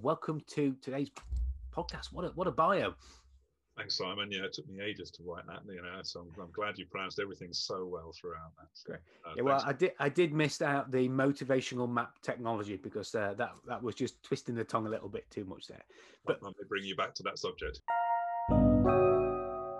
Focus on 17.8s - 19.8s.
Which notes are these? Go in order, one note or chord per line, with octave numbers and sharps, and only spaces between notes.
F5 A#5
A1 G2 C#3 B3 D4 D#5
F#4 C#5 E5 G5 D#6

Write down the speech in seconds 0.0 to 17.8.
Welcome to today's podcast. What a, what a bio. Thanks, Simon. Yeah, it took me ages to write that. You know, so I'm, I'm glad you pronounced everything so well throughout that. So, Great. Uh, yeah, well, I did. I did miss out the motivational map technology because uh, that that was just twisting the tongue a little bit too much there. But I may bring you back to that subject.